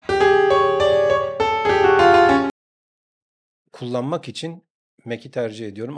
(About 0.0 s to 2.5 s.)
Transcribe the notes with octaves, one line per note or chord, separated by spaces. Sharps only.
G4
G#4
C#5
D5
C#5
A4
G#4
G4
F#4
F4
F4
C#4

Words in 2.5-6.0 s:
kullanmak için Mac'i tercih ediyorum.